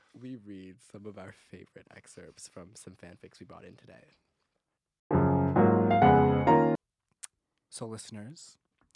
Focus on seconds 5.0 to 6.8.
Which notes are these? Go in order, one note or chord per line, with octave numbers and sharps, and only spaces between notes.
F#2 C#3 F3
G#2 F#3 A#3 F4
F5
F2 C#3 G#3 B3 F#5
D#3 A#3 C#4 F4 A#5